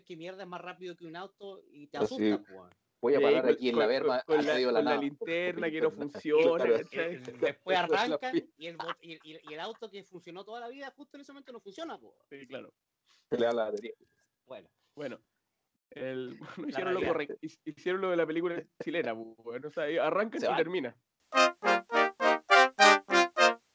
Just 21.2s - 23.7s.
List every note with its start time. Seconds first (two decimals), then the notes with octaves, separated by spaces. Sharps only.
21.34 C4 F4 C5 D#5
21.63 G3 A#3 F4 G#4 C5
21.92 A#3 D#4 G4 A#4 D5
22.21 A#3 D#4 G4 C5 D#5
22.50 C4 G4 D5 F5
22.79 G#3 D4 G4 D#5 G5
23.08 G3 C4 F4
23.37 A#3 F4 C5 D#5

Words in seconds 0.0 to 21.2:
qué mierda es más rápido que un auto y te asusta, pues. Voy a parar con- aquí en con- la verma, con, ha la, con la linterna que no funciona. Después arrancan y el, y, el auto que funcionó toda la vida justo en ese momento no funciona, pues. Sí, claro. Se le da la batería. Bueno, Bueno, el, no hicieron, lo correcto, hic- hicieron lo de la película chilena, bueno, o sea, ahí arrancan Se y van. termina.